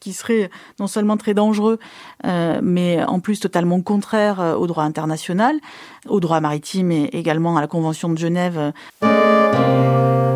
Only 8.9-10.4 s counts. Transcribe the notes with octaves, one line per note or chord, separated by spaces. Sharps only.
G#3 A3 C#4 D5
C3 A#3 C4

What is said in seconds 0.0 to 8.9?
qui serait non seulement très dangereux, mais en plus totalement contraire au droit international, au droit maritime et également à la Convention de Genève